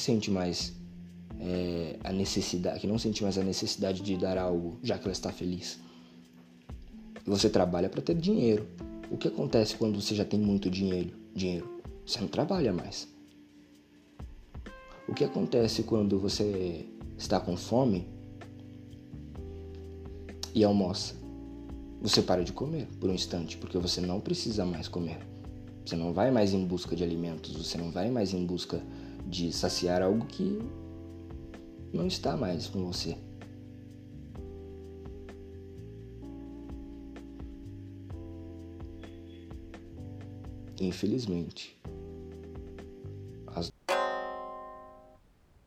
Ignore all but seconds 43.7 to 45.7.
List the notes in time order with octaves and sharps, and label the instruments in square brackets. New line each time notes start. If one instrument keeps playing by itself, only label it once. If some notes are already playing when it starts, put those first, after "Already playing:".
[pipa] F#3 G#3 C4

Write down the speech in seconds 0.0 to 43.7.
sente mais é, a necessidade, que não sente mais a necessidade de dar algo, já que ela está feliz. Você trabalha para ter dinheiro. O que acontece quando você já tem muito dinheiro? Dinheiro. Você não trabalha mais. O que acontece quando você está com fome e almoça? Você para de comer por um instante, porque você não precisa mais comer. Você não vai mais em busca de alimentos, você não vai mais em busca de saciar algo que não está mais com você. Infelizmente, as